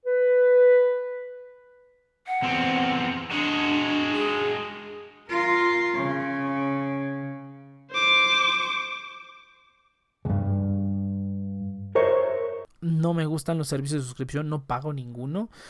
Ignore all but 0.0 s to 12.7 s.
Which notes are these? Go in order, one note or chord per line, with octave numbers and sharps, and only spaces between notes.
B4
F#5
E2 C4
G#3 D4 F#4
G#4
F4 A#4
C#3
C5 D6
C#2 G2
A#4 C5 C#5 E5